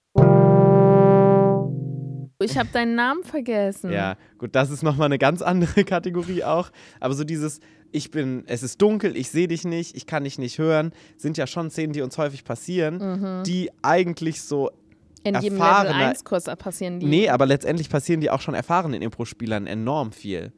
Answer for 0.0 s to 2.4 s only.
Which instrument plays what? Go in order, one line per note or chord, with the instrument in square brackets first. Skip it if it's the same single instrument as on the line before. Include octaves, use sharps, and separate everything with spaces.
[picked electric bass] C3 D#3 F3 [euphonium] G3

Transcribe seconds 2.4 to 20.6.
Ich habe deinen Namen vergessen. Ja, gut, das ist nochmal eine ganz andere Kategorie auch. Aber so dieses, ich bin, es ist dunkel, ich sehe dich nicht, ich kann dich nicht hören, sind ja schon Szenen, die uns häufig passieren, Mhm. die eigentlich so, In jedem Level erfahrener- 1 Kurs passieren die. nee, aber letztendlich passieren die auch schon erfahrenen Impro-Spielern enorm viel.